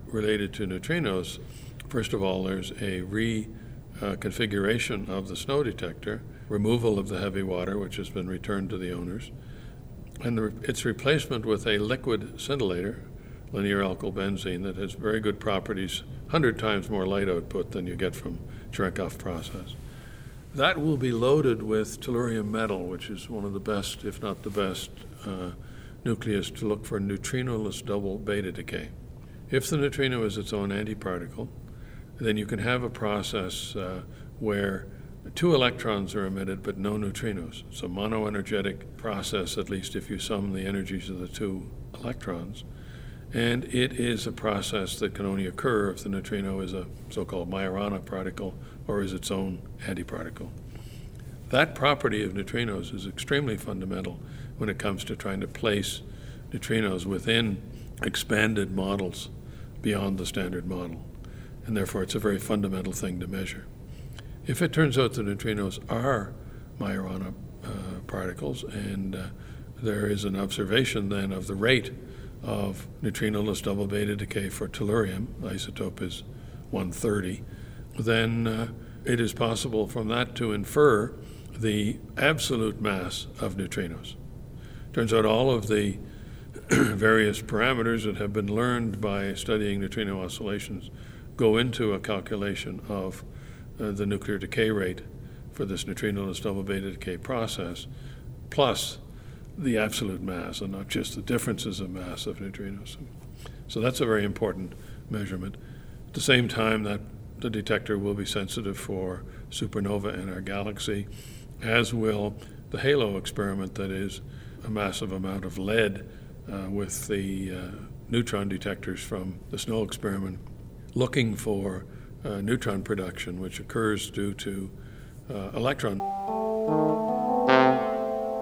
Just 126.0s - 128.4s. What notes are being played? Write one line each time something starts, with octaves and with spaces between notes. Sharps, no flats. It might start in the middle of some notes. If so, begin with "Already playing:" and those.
Already playing: G3
A3
D#3 A3
A3
B3
C4
C3 C4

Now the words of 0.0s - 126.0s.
related to neutrinos, first of all, there's a reconfiguration uh, of the SNO detector, removal of the heavy water, which has been returned to the owners, and the, its replacement with a liquid scintillator, linear alkyl benzene, that has very good properties, 100 times more light output than you get from Cherenkov process. That will be loaded with tellurium metal, which is one of the best, if not the best, uh, nucleus to look for neutrinoless double beta decay. If the neutrino is its own antiparticle, then you can have a process uh, where two electrons are emitted but no neutrinos. It's a monoenergetic process, at least if you sum the energies of the two electrons. And it is a process that can only occur if the neutrino is a so called Majorana particle or is its own antiparticle. That property of neutrinos is extremely fundamental when it comes to trying to place neutrinos within expanded models beyond the standard model. And therefore, it's a very fundamental thing to measure. If it turns out that neutrinos are Majorana uh, particles, and uh, there is an observation then of the rate of neutrinoless double beta decay for tellurium, the isotope is 130, then uh, it is possible from that to infer the absolute mass of neutrinos. Turns out all of the various parameters that have been learned by studying neutrino oscillations go into a calculation of uh, the nuclear decay rate for this neutrinoless double beta decay process, plus the absolute mass, and not just the differences of mass of neutrinos. So that's a very important measurement. At the same time, that the detector will be sensitive for supernova in our galaxy, as will the HALO experiment, that is, a massive amount of lead uh, with the uh, neutron detectors from the SNO experiment, looking for uh, neutron production, which occurs due to uh, electron